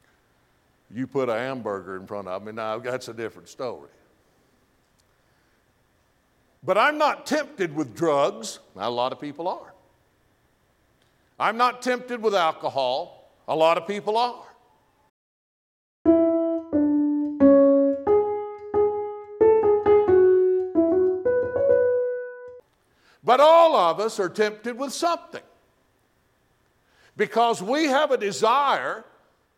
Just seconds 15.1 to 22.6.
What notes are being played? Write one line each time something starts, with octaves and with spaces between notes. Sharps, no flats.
E4
D4
C#4
G#4
G#4
A4
G#4
G#4
F#4
E4
F#4
B4
B4
C#5
B4